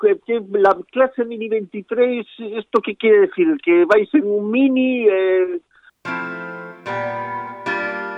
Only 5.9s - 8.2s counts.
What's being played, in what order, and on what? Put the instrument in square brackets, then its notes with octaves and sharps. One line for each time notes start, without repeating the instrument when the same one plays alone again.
[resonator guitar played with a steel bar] F3 A3 C4 E4
A#2 G3 B3
G3 A#3 D4 F4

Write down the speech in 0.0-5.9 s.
que, que la clase Mini 23, ¿esto qué quiere decir? ¿Que vais en un Mini? Eh,